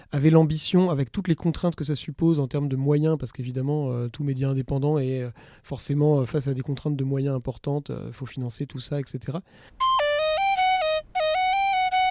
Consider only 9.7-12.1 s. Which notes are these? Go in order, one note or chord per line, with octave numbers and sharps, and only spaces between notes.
C6
D5
D#5
G5
F#5
F#5
D#5
F#5
D#5
F#5
G5
F#5
F#5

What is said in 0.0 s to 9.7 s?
avait l'ambition, avec toutes les contraintes que ça suppose en termes de moyens, parce qu'évidemment, euh, tout média indépendant est forcément face à des contraintes de moyens importantes, il faut financer tout ça, etc.